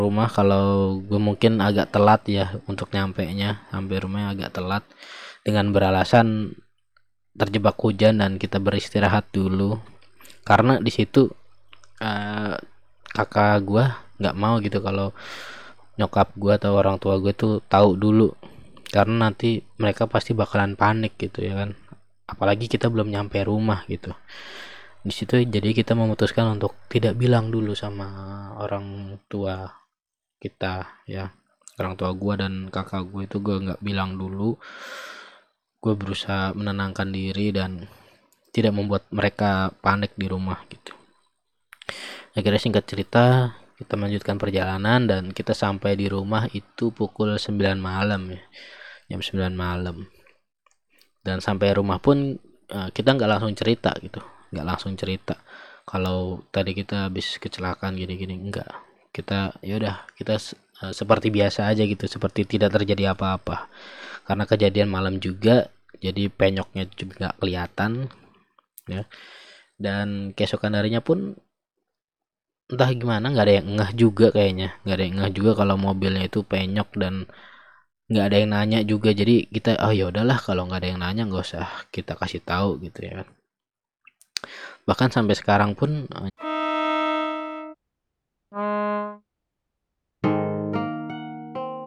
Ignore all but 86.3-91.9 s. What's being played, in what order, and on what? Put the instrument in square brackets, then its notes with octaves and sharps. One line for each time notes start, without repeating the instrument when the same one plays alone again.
[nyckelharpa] D#4 E5
[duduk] G#3
[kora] G#2 D#3 G#3 A4
A#3 A#4
F#5
C4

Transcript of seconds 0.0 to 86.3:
rumah kalau gue mungkin agak telat ya untuk nyampe nya sampai rumahnya agak telat. Dengan beralasan terjebak hujan dan kita beristirahat dulu. Karena di situ uh, kakak gue nggak mau gitu kalau nyokap gue atau orang tua gue tuh tahu dulu. Karena nanti mereka pasti bakalan panik gitu ya kan. Apalagi kita belum nyampe rumah gitu di situ jadi kita memutuskan untuk tidak bilang dulu sama orang tua kita ya. Orang tua gue dan kakak gue itu gue nggak bilang dulu. Gue berusaha menenangkan diri dan tidak membuat mereka panik di rumah gitu. Akhirnya singkat cerita kita melanjutkan perjalanan dan kita sampai di rumah itu pukul 9 malam ya. Jam 9 malam. Dan sampai rumah pun uh, kita nggak langsung cerita gitu nggak langsung cerita. Kalau tadi kita habis kecelakaan gini-gini enggak kita ya udah kita uh, seperti biasa aja gitu seperti tidak terjadi apa-apa. Karena kejadian malam juga jadi penyoknya juga nggak kelihatan ya. Dan keesokan harinya pun entah gimana nggak ada yang ngeh juga kayaknya. Nggak ada yang ngeh juga kalau mobilnya itu penyok dan nggak ada yang nanya juga. Jadi kita oh ya udahlah kalau nggak ada yang nanya nggak usah kita kasih tahu gitu ya kan bahkan sampai sekarang pun eh,